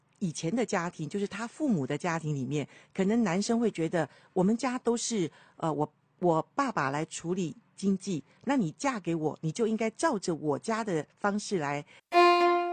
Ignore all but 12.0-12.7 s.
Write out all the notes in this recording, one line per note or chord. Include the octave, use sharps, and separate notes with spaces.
F4